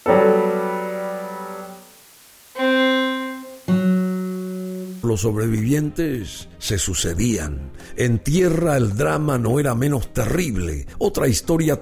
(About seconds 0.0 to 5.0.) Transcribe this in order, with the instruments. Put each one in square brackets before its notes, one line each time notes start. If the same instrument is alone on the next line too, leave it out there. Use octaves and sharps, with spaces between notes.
[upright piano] F#3 G3 B3 A4
[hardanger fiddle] C4
[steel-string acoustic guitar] F#3